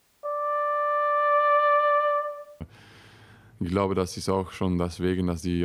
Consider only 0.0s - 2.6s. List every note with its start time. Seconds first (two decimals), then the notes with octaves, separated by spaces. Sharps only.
0.25 D5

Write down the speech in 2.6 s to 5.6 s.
äh, ich glaube, das ist auch schon deswegen, dass sie